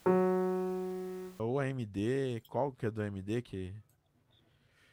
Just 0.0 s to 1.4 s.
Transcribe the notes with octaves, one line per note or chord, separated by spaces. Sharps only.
F#3